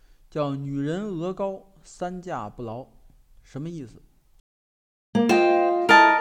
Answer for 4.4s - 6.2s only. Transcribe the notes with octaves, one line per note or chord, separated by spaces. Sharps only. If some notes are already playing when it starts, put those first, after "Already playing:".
A#3
F4 C5 D#5 F5 G5
E4 A4 A#4 D#5 A5